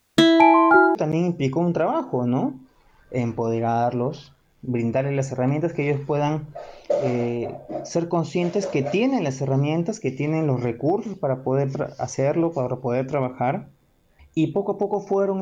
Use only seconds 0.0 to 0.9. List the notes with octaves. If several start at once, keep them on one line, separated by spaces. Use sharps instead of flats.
E4
G#5 A5 D7
C6
F#4 G#5 F6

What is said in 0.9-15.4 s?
también implicó un trabajo, ¿no? Empoderarlos, brindarles las herramientas que ellos puedan eh, ser conscientes que tienen las herramientas, que tienen los recursos para poder hacerlo, para poder trabajar y poco a poco fueron